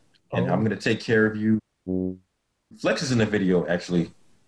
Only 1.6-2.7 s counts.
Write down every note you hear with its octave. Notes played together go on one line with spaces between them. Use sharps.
F#2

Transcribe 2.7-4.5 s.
Flex is in the video actually,